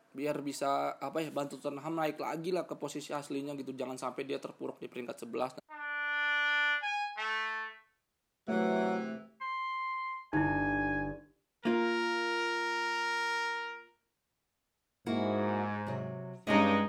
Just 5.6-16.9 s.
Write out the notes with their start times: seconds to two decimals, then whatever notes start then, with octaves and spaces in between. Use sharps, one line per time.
5.71 D4
6.83 G#5
7.17 A3
8.48 C3 E3 F#3 A3 F#5
9.41 C6
10.33 G1 D#4 E4 G#5
11.65 A#3 F4 A#4
15.06 G#2 A#3 E4 F#4
15.86 C3 F#3
16.47 G2 G#3 C#4 D#4 G4 D#5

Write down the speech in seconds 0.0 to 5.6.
biar bisa apa ya bantu Tottenham naik lagi lah ke posisi aslinya gitu. Jangan sampai dia terpuruk di peringkat 11